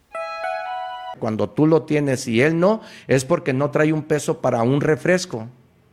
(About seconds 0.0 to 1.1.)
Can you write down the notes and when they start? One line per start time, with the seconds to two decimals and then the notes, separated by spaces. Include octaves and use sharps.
0.15 E5 G#5
0.44 F#5
0.71 B5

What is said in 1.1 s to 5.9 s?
cuando tú lo tienes y él no, es porque no trae un peso para un refresco.